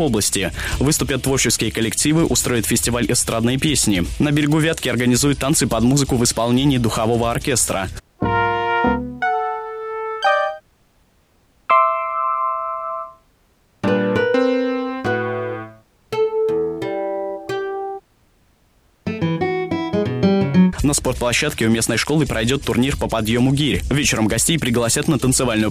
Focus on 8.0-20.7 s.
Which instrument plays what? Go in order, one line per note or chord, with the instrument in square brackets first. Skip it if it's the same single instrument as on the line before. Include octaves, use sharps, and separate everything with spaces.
[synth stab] B1 G#2 [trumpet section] F4 A#4
[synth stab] C#2 B3
[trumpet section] A4 [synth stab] F#5
[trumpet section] D5 [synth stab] D#5 G5 G6
[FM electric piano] E5 C6 D6 E6
[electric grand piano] A#2 D4 [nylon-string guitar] G3 B4
[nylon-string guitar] A#4 B4
[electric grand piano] C4
[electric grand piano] A2 [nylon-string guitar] F#4 B4
[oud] A4
E2
G3
G4
[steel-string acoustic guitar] A3
E3
F#4
E4
G#3
B2
G3
C#3
F#3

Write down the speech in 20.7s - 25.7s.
На спортплощадке у местной школы пройдет турнир по подъему гирь. Вечером гостей пригласят на танцевальную